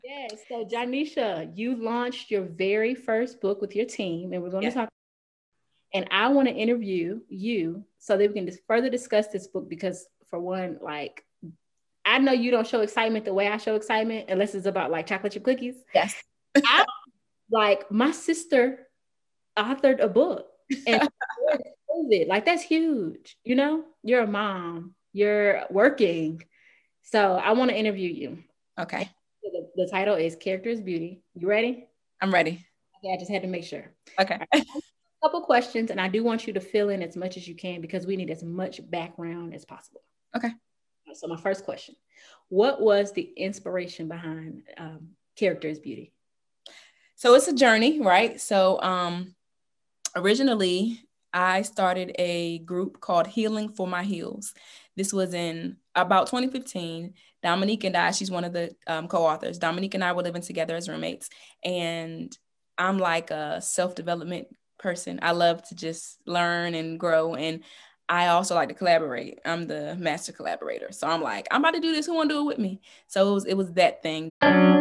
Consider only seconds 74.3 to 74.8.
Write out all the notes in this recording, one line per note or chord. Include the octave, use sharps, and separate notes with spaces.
F#3 C#4 D4